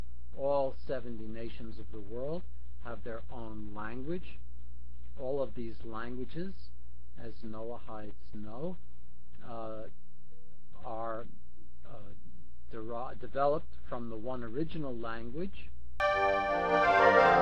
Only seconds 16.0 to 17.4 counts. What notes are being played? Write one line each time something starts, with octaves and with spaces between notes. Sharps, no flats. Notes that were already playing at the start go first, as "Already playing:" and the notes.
Already playing: D5 G5
G2
F3 A#3 D4
D5
G2 C5 F5
A#4 D5
D3 F3 C4 C5 F5